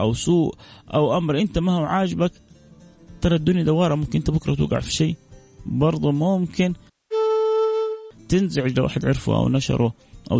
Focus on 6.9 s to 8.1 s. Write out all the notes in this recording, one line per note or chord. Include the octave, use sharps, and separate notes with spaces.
A4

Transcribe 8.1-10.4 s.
تنزعج لو واحد عرفه أو نشره أو